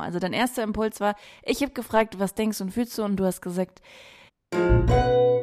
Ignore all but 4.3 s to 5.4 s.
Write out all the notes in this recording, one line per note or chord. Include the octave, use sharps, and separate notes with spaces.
F3 G#3
A#1
B2 C#4 B4 F#5